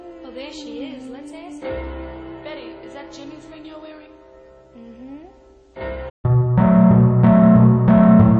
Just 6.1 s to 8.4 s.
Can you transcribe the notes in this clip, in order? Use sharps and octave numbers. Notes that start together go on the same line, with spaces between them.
B2
F#3 A3
B2
F#3 A3
B2
F#3 A3
A2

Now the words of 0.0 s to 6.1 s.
Oh, there she is. Let's ask her. Betty, is that Jimmy's ring you're wearing? Mm-hmm.